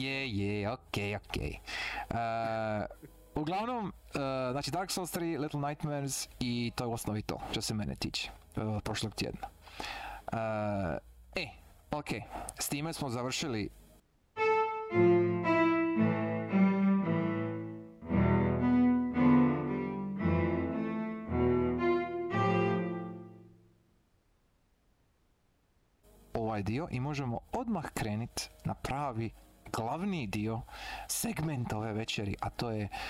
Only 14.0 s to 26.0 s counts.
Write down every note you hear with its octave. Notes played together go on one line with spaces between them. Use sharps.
A4
A2 F3 F4
E4
A2 E3 A3
G3
A2 E3
E2 B2 G3
B3
E2 D3 F3 B3
G3
F2 E3 A3
A3
E2 B2
F4
A2 F3 G4